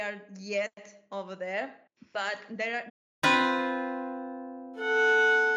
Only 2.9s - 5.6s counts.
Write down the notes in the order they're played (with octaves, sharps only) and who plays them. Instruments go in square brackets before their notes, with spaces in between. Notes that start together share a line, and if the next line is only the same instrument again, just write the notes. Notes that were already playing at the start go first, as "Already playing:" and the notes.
[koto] C4 F4 B4
[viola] A4 F#5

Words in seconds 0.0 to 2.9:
are yet over there, but there